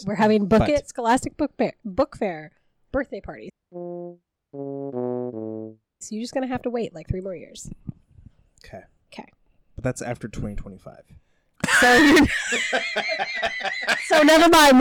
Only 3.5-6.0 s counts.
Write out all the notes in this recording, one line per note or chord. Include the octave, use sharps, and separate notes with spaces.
F3
C#3
B2
A2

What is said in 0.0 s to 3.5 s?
we're having Book But- It Scholastic Book Fair, Book Fair birthday party.